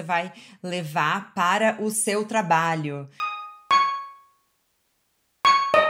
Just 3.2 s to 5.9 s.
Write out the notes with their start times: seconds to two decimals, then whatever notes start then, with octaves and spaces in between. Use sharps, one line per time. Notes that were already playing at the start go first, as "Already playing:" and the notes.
Already playing: D#6
3.71 C#6
5.45 C#6
5.74 D#5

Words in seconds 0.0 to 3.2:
vai levar para o seu trabalho.